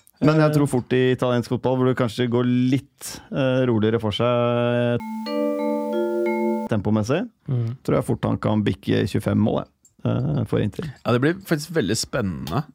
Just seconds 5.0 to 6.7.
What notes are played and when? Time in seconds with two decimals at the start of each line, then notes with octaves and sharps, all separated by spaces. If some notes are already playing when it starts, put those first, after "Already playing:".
Already playing: A3
5.26 D4 B4 D5
5.59 A3
5.93 F4
6.26 A3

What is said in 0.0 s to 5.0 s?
Men jeg Eh. tror fort i italiensk fotball, hvor det kanskje går litt uh, roligere for seg eh,